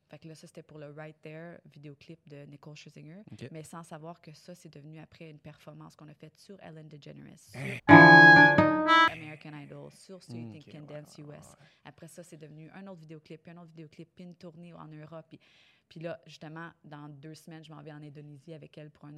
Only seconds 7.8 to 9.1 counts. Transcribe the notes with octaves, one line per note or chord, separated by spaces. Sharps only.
D3 E3 F3 G#5
D4
D#4
E4